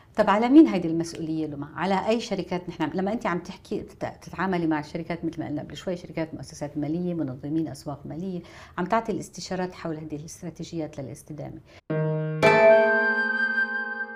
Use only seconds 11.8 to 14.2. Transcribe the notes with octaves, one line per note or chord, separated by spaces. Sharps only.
D#3
A3 A#3 G#4 A4 C5 D7
G6